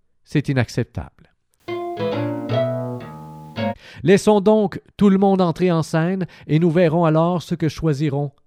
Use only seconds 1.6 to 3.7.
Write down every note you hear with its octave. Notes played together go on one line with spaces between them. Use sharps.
F4
E3 G#3
A#2 C#4 D4
B2 A4 E5
D#2
G#2 A#3 C#5